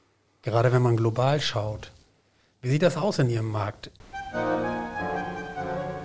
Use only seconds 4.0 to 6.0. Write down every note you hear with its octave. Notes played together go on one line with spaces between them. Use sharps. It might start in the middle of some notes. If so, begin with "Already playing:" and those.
G5
A#2 F3 A#3 D#4 F#5
G#5
F#2 D3 F3 G#5
G5
G5
F#2 D3 F3 F#5
C#5